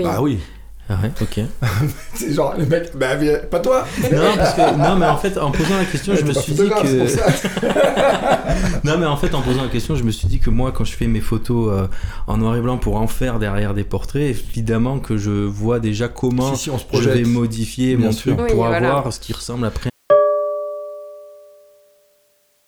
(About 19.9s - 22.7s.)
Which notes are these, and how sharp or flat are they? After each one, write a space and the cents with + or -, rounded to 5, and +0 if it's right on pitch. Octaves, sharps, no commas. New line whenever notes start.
G#4 +0 D5 +5 D6 -30